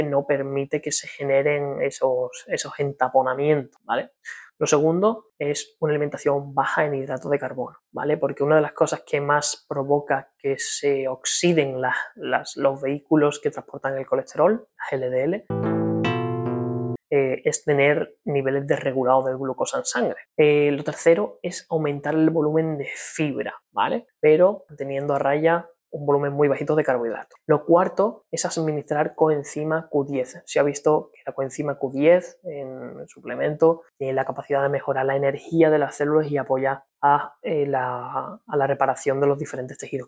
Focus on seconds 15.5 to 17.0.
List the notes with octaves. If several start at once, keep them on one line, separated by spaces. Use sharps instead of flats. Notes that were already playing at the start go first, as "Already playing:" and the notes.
Already playing: A2 E3 G4 B4
A2 E3
B2 F4 A4
B2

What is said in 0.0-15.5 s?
no permite que se generen esos, entaponamientos. Lo segundo es una alimentación baja en hidratos de carbono, ¿vale? Porque una de las cosas que más provoca que se oxiden los vehículos que transportan el colesterol, las LDL,